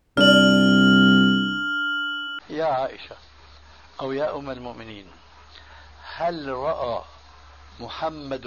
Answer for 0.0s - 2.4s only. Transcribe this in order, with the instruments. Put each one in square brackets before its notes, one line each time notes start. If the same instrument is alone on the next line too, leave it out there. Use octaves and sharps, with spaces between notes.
[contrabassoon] C2 [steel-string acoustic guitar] D4 [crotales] F6 F#7